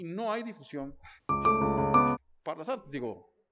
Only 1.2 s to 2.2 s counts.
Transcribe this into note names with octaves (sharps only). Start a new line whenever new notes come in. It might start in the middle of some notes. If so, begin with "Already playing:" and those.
C#2 D6
A3 D6
C#2
C#2
B3 D6